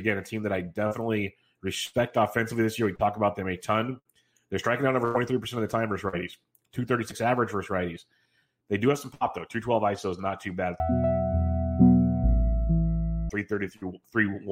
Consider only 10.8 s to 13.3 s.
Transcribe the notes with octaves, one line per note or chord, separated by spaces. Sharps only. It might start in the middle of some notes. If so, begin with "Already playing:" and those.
Already playing: E2 E5 F#5
B2 F#3 B3
E5
E2
B2 F#3 B3
A1
E3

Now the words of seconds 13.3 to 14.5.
333,